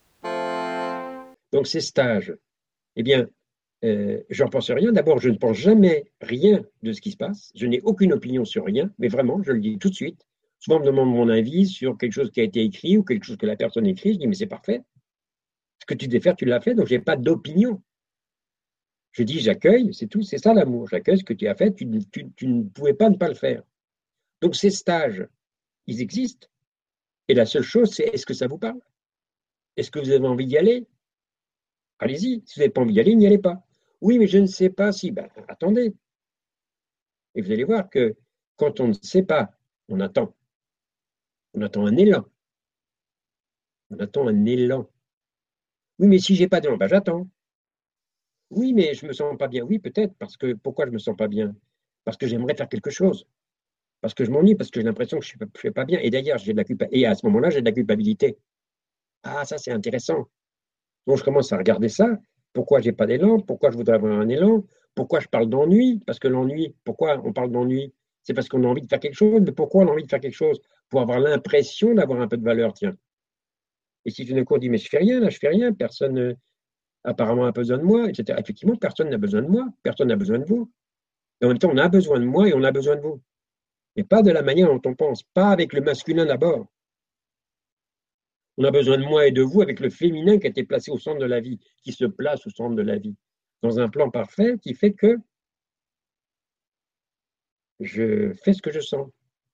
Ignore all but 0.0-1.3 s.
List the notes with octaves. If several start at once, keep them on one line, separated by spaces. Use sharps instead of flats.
F3 A3 C4